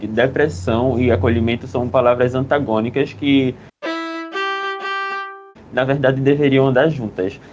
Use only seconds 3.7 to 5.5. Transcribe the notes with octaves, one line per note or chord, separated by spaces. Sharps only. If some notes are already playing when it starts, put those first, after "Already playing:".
E4
G4
G4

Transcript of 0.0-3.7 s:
Depressão e acolhimento são palavras antagônicas que,